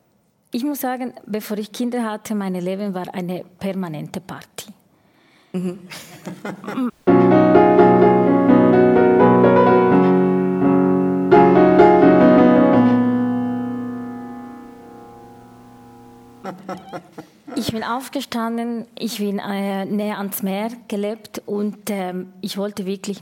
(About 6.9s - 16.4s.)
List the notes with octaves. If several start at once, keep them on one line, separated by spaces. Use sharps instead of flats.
B2 F#3 C#4 F4
D#4 F#4
F4 G#4
B2 F#3 F4 G#4
F4 G#4
C#4
B2 F#3 B3 D#4
D#4 F#4
F#4 A#4
B2 F#3 G#4 B4
A#4 C#5
B4
F#4 A#4
C#3 F#3
C#3 F#3
C#3 F#3 F4 G#4
D#4 F#4
F4 G#4
C#3 F#3 D#4 F#4
B3 D#4
B3 D#4
C#4
A#2 B3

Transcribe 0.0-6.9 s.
Ich muss sagen, bevor ich Kinder hatte, mein Leben war eine permanente Party. Mhm.